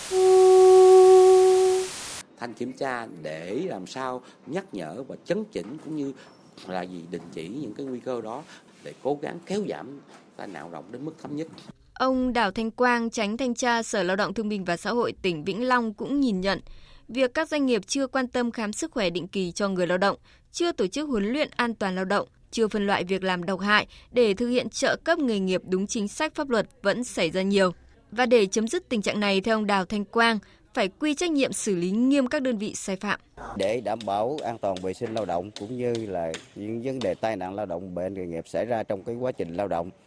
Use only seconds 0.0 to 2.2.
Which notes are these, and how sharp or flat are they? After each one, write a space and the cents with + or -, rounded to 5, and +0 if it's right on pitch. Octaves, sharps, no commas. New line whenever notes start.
F#4 +15